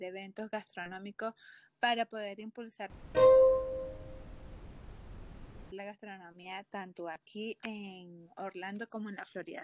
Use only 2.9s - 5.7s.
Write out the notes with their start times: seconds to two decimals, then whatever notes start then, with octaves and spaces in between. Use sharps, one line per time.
3.15 D#4 C5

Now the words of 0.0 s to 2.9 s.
eventos gastronómicos para poder impulsar